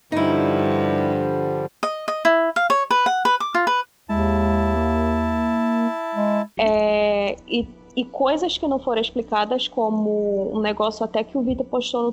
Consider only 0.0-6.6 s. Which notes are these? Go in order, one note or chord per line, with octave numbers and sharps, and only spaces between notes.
G2 D3 F3 G3 D#4 E4
D#5
D#5
E4
F5
C#5
B4
F#5
B4
D6
F4
B4
D#2 G#3 E4 A5
A#3
G#3